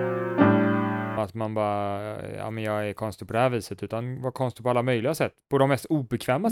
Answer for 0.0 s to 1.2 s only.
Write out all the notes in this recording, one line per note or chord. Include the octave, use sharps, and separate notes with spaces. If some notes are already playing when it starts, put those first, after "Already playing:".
Already playing: A#2 F#3 C4
A2 G3 D4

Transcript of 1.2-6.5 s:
att man bara, ja men jag är konstig på det här viset, utan vara konstig på alla möjliga sätt, på de mest obekväma mm.